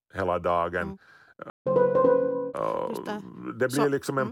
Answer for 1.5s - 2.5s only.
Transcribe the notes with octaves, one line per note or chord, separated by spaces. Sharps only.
C#3 F#3 A#3 C5
B4
C5
F3 A#3 C#4 B4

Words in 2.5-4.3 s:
Det. det. blir Så, liksom en mm.